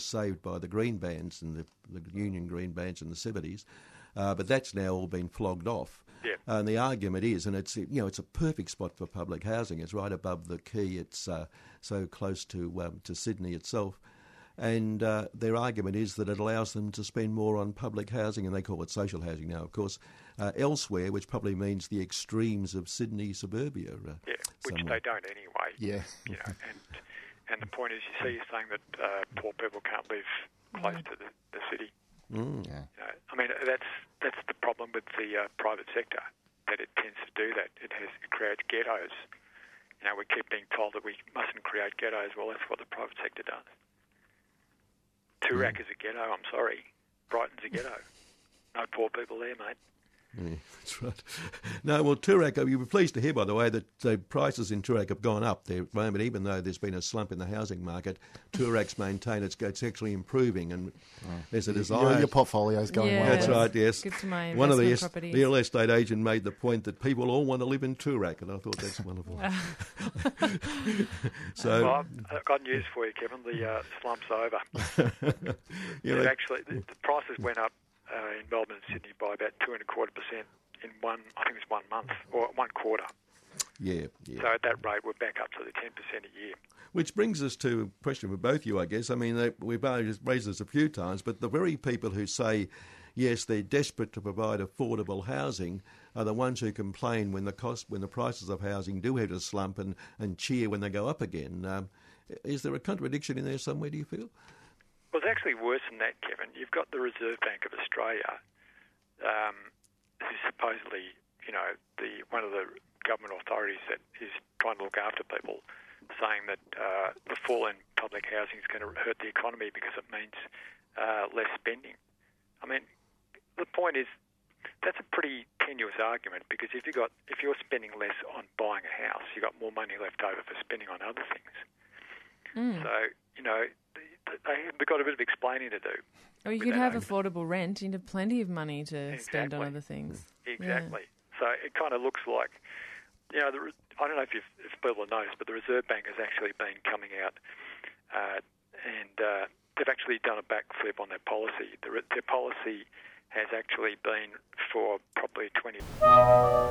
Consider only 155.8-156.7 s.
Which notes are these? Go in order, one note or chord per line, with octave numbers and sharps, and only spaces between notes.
B2 D#5
D5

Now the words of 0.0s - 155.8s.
saved by the green bands and the, the Union green bands in the seventies, uh, but that's now all been flogged off. Yeah. And the argument is, and it's you know it's a perfect spot for public housing. It's right above the quay. It's uh, so close to um, to Sydney itself. And uh, their argument is that it allows them to spend more on public housing, and they call it social housing now, of course, uh, elsewhere, which probably means the extremes of Sydney suburbia. Uh, Yeah, which somewhere. they don't anyway. Yeah. You know, and and the point is, you see, you're saying that uh, poor people can't live close to the, the city. Mm. Yeah. You know, I mean, that's that's the problem with the uh, private sector that it tends to do that. It has it creates ghettos. You know, we keep being told that we mustn't create ghettos. Well, that's what the private sector does. Toorak is a ghetto. I'm sorry, Brighton's a ghetto. No poor people there, mate. Yeah, that's right. No, well, Toorak, you'll be pleased to hear, by the way, that the prices in Toorak have gone up there at the moment, even though there's been a slump in the housing market. Toorak's maintained it's, it's actually improving, and there's a Your, desire. your portfolio's going Yeah. well. That's right, yes. Good to my One of the, properties. the real estate agent made the point that people all want to live in Toorak, and I thought that's wonderful. so, Well, I've, I've got news for you, Kevin. The uh, slump's over. you They've actually, the, the prices went up uh, in Melbourne and Sydney by about two and a quarter percent in one. I think it was one month or one quarter. yeah, yeah. So at that rate, we're back up to the ten percent a year. Which brings us to a question for both you, I guess. I mean, we've raised raised this a few times, but the very people who say, yes, they're desperate to provide affordable housing are the ones who complain when the cost, when the prices of housing do hit a slump and, and cheer when they go up again. Um, is there a contradiction in there somewhere, do you feel? Well, it's actually worse than that, Kevin. You've got the Reserve Bank of Australia, um, who's supposedly, you know, the one of the government authorities that is trying to look after people, saying that uh, the fall in public housing is going to hurt the economy because it means uh, less spending. I mean, the point is that's a pretty tenuous argument because if you got if you're spending less on buying a house, you've got more money left over for spending on other things. So you know they, they've got a bit of explaining to do. Or you could have affordable rent. You'd have plenty of money to spend on other things. Exactly. So it kind of looks like, you know, the, I don't know if, you've, if people have noticed, but the Reserve Bank has actually been coming out uh, and uh, they've actually done a backflip on their policy. The, their policy has actually been for probably 20